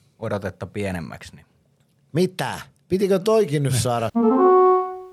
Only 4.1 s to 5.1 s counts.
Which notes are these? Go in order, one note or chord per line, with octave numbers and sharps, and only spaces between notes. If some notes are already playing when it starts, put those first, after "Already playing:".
A#3
A4
C4
F#4